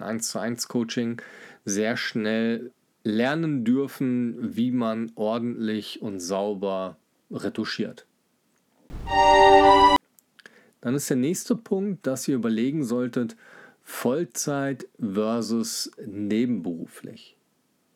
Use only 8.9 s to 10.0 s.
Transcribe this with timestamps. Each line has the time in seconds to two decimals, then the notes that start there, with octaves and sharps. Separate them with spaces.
9.10 D4 G4 A#5
9.65 B5